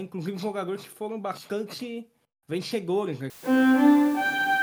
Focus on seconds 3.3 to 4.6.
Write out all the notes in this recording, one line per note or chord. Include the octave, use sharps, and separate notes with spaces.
C4
D4
G5